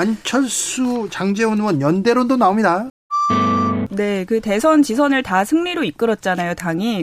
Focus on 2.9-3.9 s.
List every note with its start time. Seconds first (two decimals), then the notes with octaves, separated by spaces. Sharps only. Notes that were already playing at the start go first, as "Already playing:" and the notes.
3.11 D6
3.30 G2 A3 B3